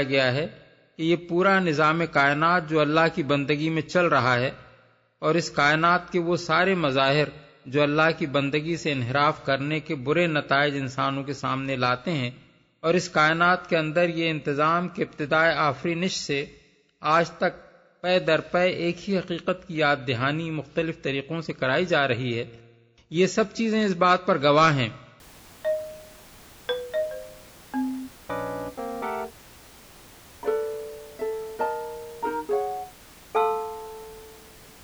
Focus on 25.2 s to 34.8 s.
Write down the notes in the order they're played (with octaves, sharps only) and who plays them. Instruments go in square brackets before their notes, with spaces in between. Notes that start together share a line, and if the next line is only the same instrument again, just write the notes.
[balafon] D#5
B4
D#5
C5
C4
[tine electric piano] A#1 C#4 D4 B4 D#5 D6
A#3 C4
A3 G4 A4 A#4 E5 F#5
[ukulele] A4 B4 D5 B5
A4 E5
A#4 D#5 A5
D#4 G#4 A#4 A#5
G#4 C#5 F#5
[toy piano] A4 F5 A5 C6 E6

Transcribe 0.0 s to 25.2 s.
گیا ہے کہ یہ پورا نظام کائنات جو اللہ کی بندگی میں چل رہا ہے اور اس کائنات کے وہ سارے مظاہر جو اللہ کی بندگی سے انحراف کرنے کے برے نتائج انسانوں کے سامنے لاتے ہیں اور اس کائنات کے اندر یہ انتظام کے ابتدائے آفرینش سے آج تک پے در پے ایک ہی حقیقت کی یاد دہانی مختلف طریقوں سے کرائی جا رہی ہے۔ یہ سب چیزیں اس بات پر گواہ ہیں